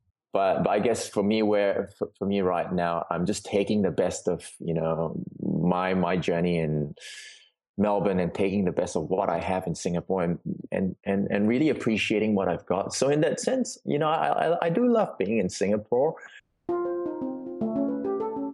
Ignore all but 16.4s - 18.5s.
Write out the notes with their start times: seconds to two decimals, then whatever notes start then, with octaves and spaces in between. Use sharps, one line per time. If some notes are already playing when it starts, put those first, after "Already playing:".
16.69 F4
16.85 C5
17.06 D#4
17.21 C4
17.46 F4
17.61 A3
17.76 C#4
17.88 B4
18.05 G4
18.20 A4
18.36 C#4